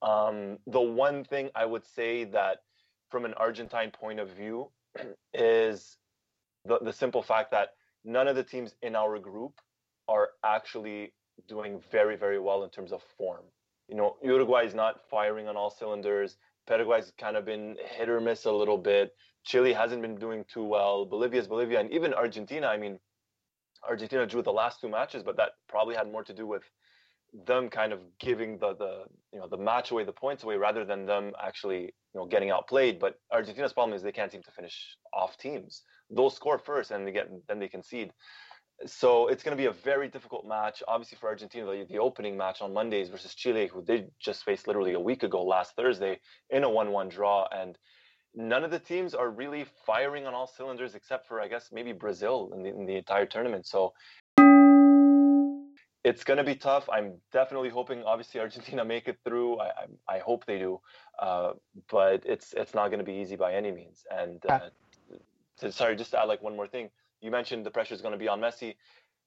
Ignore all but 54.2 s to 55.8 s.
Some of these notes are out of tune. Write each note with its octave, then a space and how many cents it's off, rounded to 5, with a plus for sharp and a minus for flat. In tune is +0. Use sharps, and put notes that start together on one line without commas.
C#4 +35